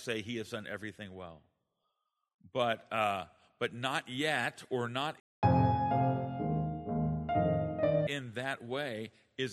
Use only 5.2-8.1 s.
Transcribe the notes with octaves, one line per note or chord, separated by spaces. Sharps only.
F1 F2 C3 G#5
F1 F2 C3 F5
D#2 D#3 G#3
D#2 D#3 G#3
F5
F1 F2 D#3 D#5
D#5
D#3 D5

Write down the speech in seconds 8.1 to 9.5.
in that way is